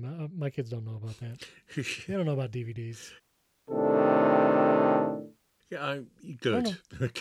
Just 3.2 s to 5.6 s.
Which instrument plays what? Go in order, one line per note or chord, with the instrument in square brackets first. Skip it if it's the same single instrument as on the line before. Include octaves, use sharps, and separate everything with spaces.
[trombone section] A2 C3 D#3 D4 A4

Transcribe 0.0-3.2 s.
Uh, my kids don't know about that. They don't know about DVDs.